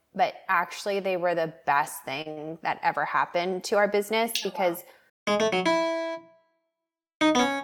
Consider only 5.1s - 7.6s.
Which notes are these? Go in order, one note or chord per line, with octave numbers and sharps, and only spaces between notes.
G#3
A3
F#3
E4
D#4
B3
C#4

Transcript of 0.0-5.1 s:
But actually, they were the best thing that ever happened to our business because